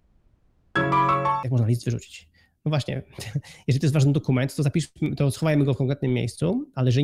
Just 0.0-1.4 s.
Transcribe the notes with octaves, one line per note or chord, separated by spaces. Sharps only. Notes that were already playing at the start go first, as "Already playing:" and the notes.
C#3 F#3 C#4 E4 E6 G#6
B5 D6
C#6 E6
A5 C#6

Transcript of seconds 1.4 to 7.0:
Jak można list wyrzucić? No właśnie, jeżeli to jest ważny dokument, to zapiszmy, to schowajmy go w konkretnym miejscu, ale jeżeli